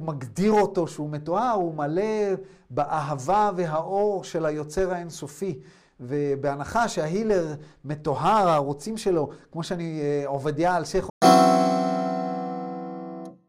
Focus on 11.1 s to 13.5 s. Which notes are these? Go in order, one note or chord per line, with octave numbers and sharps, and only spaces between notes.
E3 F#3 C4 C#4 E4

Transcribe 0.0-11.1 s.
מגדיר אותו שהוא מטוהר, הוא מלא באהבה והאור של היוצר האינסופי. ובהנחה שההילר מטוהר, הערוצים שלו, כמו שאני, עובדיה אלשיך